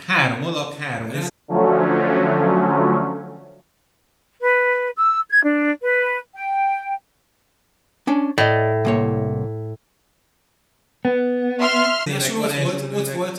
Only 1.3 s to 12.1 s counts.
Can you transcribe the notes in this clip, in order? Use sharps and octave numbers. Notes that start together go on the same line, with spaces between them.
D3 F3 F#3 A3 C#4
B4
E6
G#6
D4
B4
G5
C#4 D4
A2 D5 D#5
C2 A#3 C#5
B3
E5 C6 F6